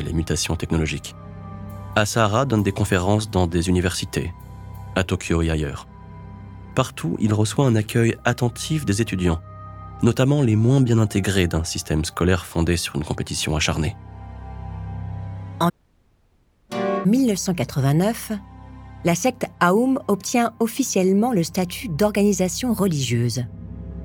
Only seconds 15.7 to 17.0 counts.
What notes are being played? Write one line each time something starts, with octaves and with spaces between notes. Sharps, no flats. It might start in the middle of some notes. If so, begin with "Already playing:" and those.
F3 G3 A#3 D4 F#4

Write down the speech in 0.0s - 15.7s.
et les mutations technologiques. Asahara donne des conférences dans des universités, à Tokyo et ailleurs. Partout, il reçoit un accueil attentif des étudiants, notamment les moins bien intégrés d'un système scolaire fondé sur une compétition acharnée. En